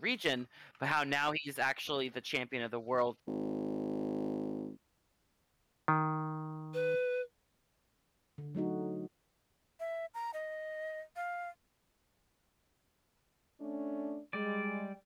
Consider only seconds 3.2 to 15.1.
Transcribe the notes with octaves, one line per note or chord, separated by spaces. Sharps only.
G#1
D#3
B4
D3
F#3 A3 D#4 F#4
E5
A#5
D#5
F5
A3 C#4 D4
G3 G#3 D5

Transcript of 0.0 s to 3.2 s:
region, but how now he's actually the champion of the world